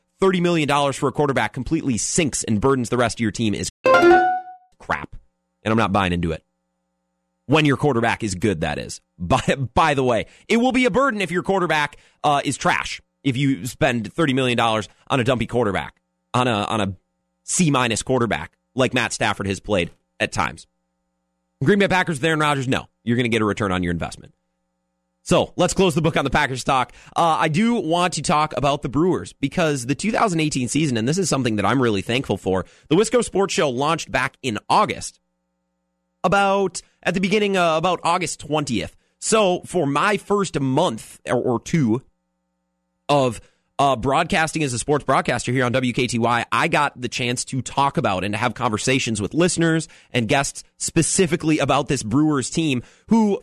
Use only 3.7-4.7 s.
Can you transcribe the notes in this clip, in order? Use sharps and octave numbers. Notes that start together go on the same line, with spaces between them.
C5
F5
F4
F#5